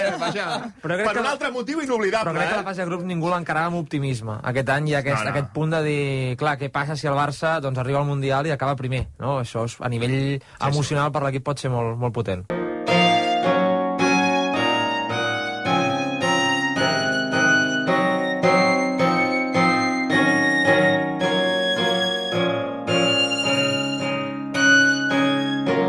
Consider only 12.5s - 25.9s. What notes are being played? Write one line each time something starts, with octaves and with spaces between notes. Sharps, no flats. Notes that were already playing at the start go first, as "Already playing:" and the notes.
Already playing: F3 A#3 D#4
F3 A#3 D#4 F5
F#3 C#4 F#4
F#3 C#4 F#4 G#5
A#2 G#3 D#4 A#5
A#2 G#3 D#4 F#5
C#3 F3 C4 F4 G#5
C#3 F3 C4 F4 A#5
C3 D#3 G#3 D#4 F#6
C3 D#3 G#3 D#4 F#6
F#3 C4 D#4 F#4 A#6
F#3 C4 D#4 F#4 C7
F3 C4 D#4 C#7
F3 C4 D#4 C7
D#3 F#3 C#4 A#6
D#3 F#3 C#4
F#3 A#3 F4 G#6
F#3 A#3 F4
A#2 F3 G#3 C#4
A#2 F3 G#3 C#4 F6
C#3 G#3 D#4
C#3 G#3 D#4
C#3 G#3 D#4 F#6
C#3 G#3 D#4 G#6
F#3 A#3 F4 A#4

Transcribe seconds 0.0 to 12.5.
vaja, Però crec per que un la- altre motiu Però inoblidable. crec que la Eh? fase de grup ningú l'encarava amb optimisme. Aquest any hi ha aquest, No, no. aquest punt de dir, clar, què passa si el Barça doncs, arriba al Mundial i acaba primer, no? Això és, a nivell emocional per l'equip pot ser molt, molt potent.